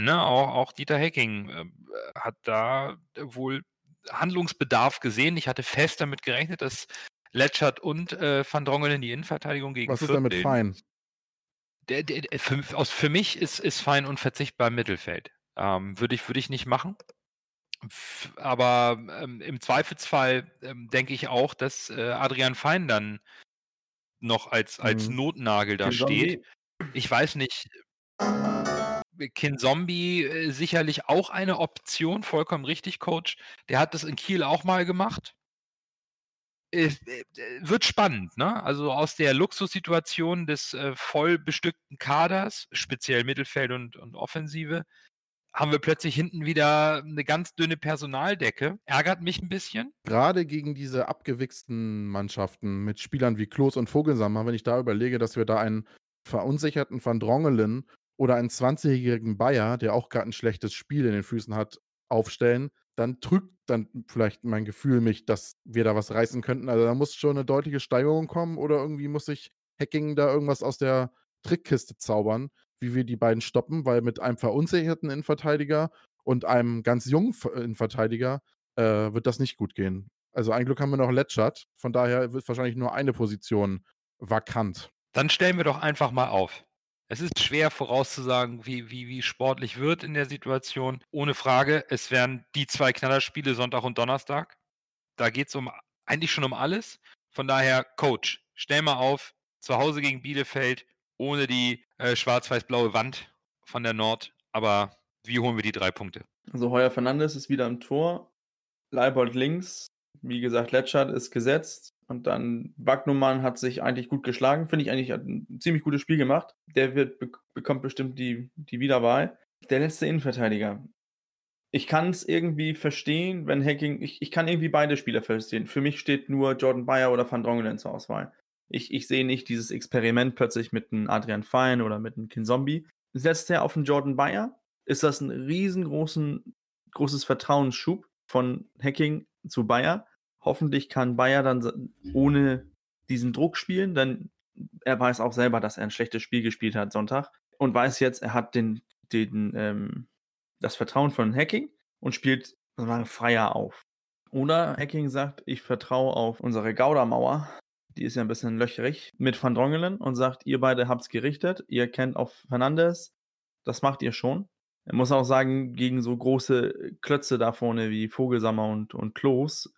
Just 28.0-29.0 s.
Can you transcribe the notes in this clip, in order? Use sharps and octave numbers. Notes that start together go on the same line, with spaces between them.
G#2 G3 G#3 B3 F4
C#2
A1 D#2 D#3
D2 F#4 D5 F#5
A3 C#6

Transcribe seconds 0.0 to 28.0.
Ne? Auch, auch Dieter Hecking äh, hat da wohl Handlungsbedarf gesehen. Ich hatte fest damit gerechnet, dass Letschert und äh, Van Drongelen die Innenverteidigung gegen Was ist Fürth damit fein? Der, der, der, für, aus, für mich ist, ist fein unverzichtbar im Mittelfeld. Ähm, Würde ich, würde ich nicht machen. F- Aber ähm, im Zweifelsfall ähm, denke ich auch, dass äh, Adrian Fein dann noch als, als Mhm. Notnagel da steht. Ich weiß nicht,